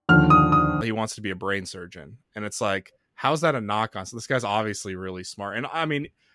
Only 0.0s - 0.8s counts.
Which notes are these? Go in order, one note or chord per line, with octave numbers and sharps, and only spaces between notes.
D#2 D3 F3 F6
D#6
D#6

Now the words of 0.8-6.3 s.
He wants to be a brain surgeon, and it's like, how's that a knock on? So this guy's obviously really smart, and I mean,